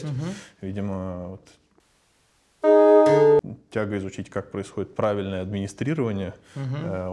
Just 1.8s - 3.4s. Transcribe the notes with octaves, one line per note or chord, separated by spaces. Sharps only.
D#4 G#4
D3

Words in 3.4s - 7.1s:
тяга изучить, как происходит правильное администрирование, угу.